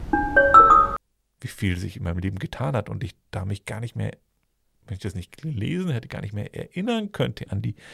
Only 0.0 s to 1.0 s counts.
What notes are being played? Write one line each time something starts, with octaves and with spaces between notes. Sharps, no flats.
D4
C#5
E6
A#4
D#6